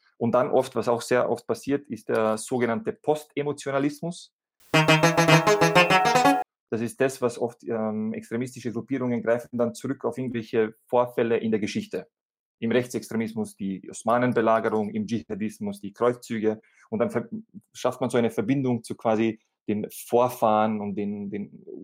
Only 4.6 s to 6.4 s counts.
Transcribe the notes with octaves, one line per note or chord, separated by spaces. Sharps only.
D#3
D#3
E3
E3
D#3
E3
G#3
E3
F3
F#3
A#3
B3
C#4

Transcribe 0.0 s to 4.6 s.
und dann oft, was auch sehr oft passiert, ist der sogenannte Postemotionalismus.